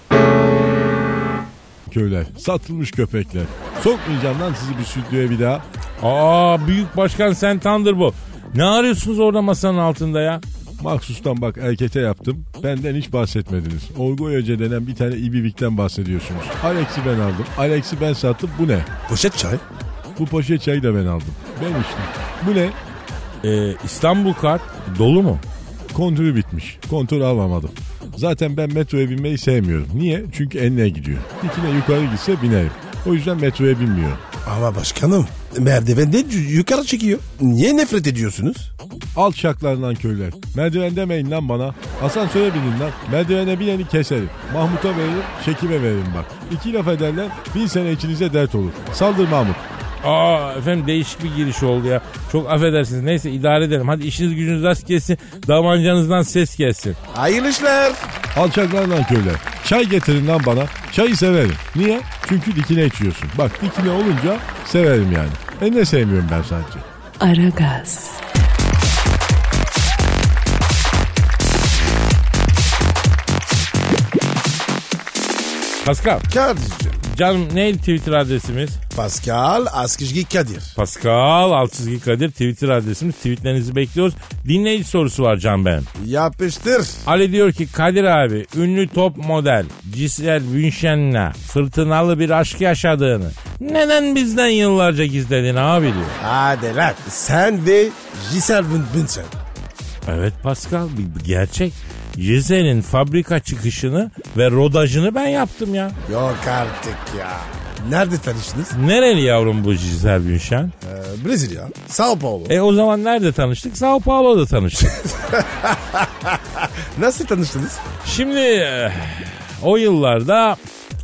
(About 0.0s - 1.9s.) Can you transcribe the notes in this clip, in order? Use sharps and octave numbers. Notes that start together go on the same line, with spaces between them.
E2 C3 G#3 A3 C#4